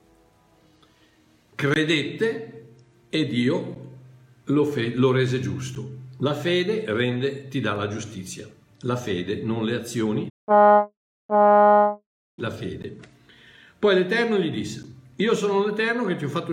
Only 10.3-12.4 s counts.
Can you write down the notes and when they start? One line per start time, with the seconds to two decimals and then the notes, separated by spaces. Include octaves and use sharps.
10.49 G#3
11.32 G#3